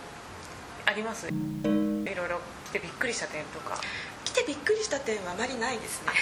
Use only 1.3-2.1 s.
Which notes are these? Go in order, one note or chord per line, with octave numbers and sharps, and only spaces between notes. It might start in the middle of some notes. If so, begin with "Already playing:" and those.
Already playing: D3 F3 G#3 D#4
G#3 D#4 A#4 D5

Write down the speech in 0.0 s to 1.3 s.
あります？